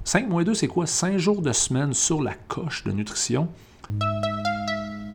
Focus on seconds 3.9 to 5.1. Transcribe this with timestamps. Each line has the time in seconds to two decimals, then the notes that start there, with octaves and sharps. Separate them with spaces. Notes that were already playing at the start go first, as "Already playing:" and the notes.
Already playing: G#2
4.01 E5
4.23 E5
4.45 F5
4.68 E5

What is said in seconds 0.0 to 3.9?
5 moins 2, c'est quoi? 5 jours de semaine sur la coche de nutrition